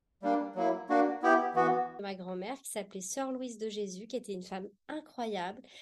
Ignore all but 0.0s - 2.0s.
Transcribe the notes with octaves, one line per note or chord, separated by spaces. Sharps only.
G3 A#3 D4
F#3 A#3 E4
A#3 D4 F#4
B3 E4 G4
E3 B3 F#4